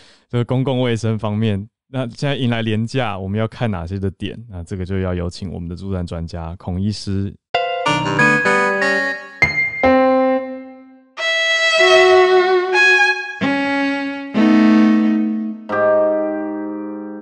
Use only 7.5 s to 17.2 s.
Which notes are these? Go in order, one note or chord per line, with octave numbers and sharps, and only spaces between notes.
B4 C5 F5
B1 D#3 D4 A#5
G2
D3 A3 B3 D4 G#6 D#7
G3 B3
C#4 A#6
C7
C4
E5
F#4
G#5
C#4
A3 B3 D#4
G#2 G4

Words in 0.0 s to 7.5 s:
就是公共卫生方面。那现在迎来廉价，我们要看哪些的点？那这个就要有请我们的助战专家孔医师，